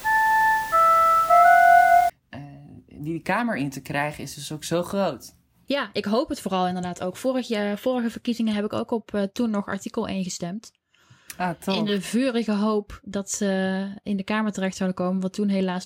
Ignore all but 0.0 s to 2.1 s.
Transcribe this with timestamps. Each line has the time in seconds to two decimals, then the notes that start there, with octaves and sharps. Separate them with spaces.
0.05 A5
0.73 E5
1.29 E5 F5
1.45 F#5